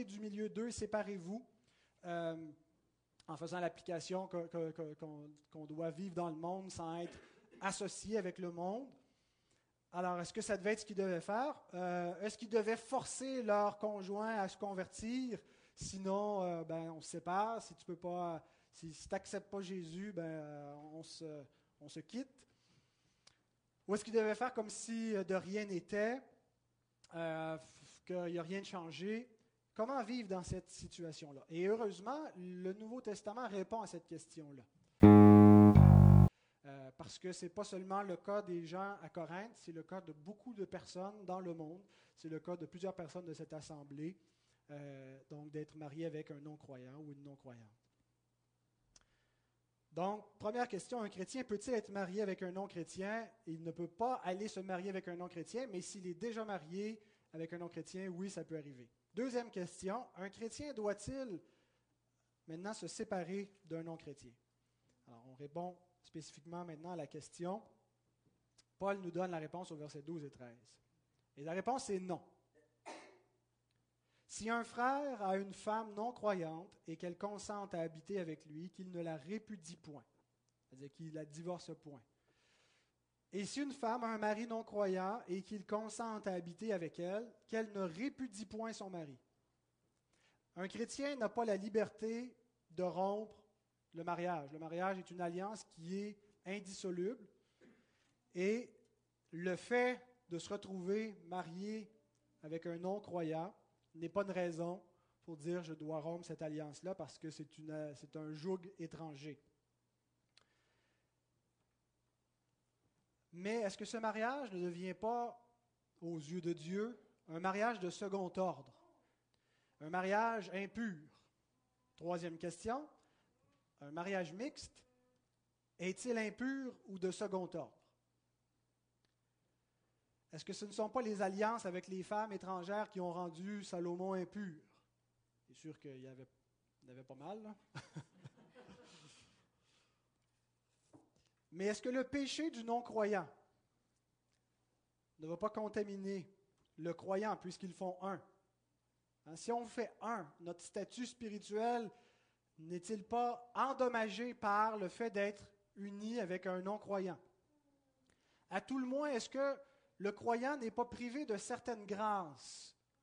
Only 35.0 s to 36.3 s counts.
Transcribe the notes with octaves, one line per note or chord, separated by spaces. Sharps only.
G#2
G1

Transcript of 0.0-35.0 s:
du milieu d'eux, séparez-vous. Euh, en faisant l'application qu'on doit vivre dans le monde sans être associé avec le monde. Alors, est-ce que ça devait être ce qu'ils devaient faire? Euh, est-ce qu'ils devaient forcer leur conjoint à se convertir? Sinon, euh, ben, on se sépare. Si tu peux pas, si, n'acceptes pas Jésus, ben, euh, on, se, on se quitte. Ou est-ce qu'ils devaient faire comme si de rien n'était, qu'il n'y a rien de changé? Comment vivre dans cette situation-là? Et heureusement, le Nouveau Testament répond à cette question-là.